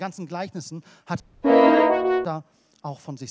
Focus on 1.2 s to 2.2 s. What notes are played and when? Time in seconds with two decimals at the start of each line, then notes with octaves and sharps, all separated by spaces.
1.44 A#3 C#4 E4 B4 D#5
1.63 C#4
1.68 D#4
1.89 F#4
2.04 F#4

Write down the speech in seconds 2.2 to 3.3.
er auch von sich